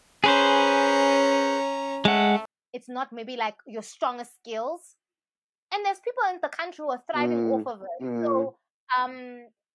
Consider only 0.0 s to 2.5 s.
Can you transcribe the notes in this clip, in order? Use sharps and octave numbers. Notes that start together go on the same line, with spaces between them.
C#4 G#4 B4 C5 A#5
G#3 A3 F#5